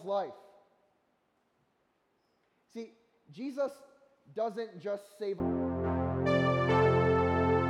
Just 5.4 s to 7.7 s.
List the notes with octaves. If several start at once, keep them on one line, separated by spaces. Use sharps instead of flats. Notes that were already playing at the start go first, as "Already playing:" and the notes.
Already playing: F2 C3
F2 C3
D5
F2 C3 A4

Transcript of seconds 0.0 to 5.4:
life. See, Jesus doesn't just save